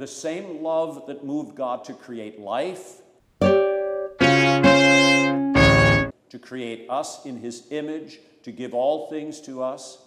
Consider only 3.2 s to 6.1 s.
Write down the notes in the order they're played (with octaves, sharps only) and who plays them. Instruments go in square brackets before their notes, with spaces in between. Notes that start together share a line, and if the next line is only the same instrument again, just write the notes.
[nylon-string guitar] G4 C#5 D5
[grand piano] C#3 F4 [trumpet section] C#4 [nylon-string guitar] F#4 C5
[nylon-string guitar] C#4 [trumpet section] C5
[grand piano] D1 A1 [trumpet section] C#5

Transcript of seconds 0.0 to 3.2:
The same love that moved God to create life,